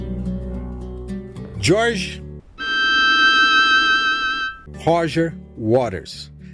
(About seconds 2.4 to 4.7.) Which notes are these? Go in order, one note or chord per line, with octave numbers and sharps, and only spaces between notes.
E6 G6